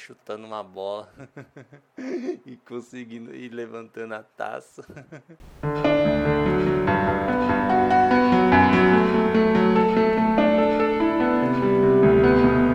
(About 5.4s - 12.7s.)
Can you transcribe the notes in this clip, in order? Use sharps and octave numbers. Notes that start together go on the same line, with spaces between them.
D3
D4
D2
D3
F#3
F#3
G2
G2
B3
G2
F#4
F#4
B3
F#3
F#2
F#3
A3
A3
A3
F#3
A4
A3
A3
D4
A4
A4
E4
B3
C3
G3
C3
D2
B3
B2